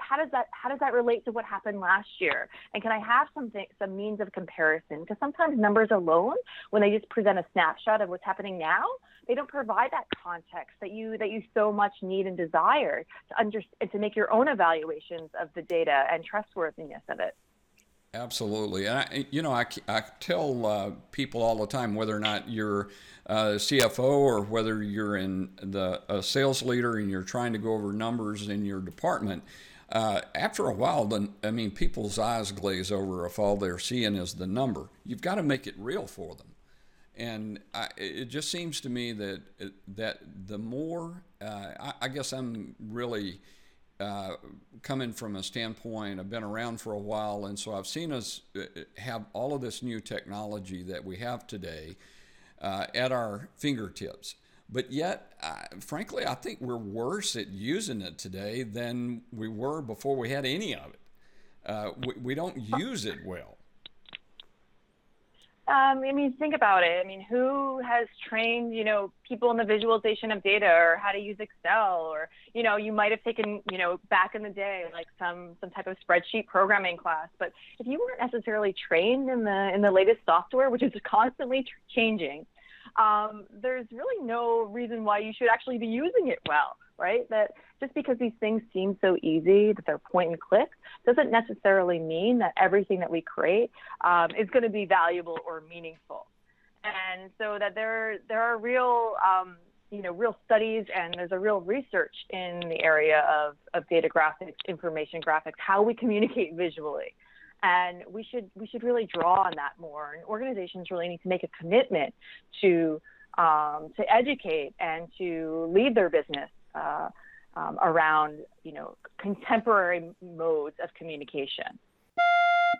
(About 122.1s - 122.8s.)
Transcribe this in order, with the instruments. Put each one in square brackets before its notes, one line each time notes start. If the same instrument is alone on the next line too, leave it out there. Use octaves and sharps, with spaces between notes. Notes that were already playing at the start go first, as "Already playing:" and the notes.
[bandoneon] F5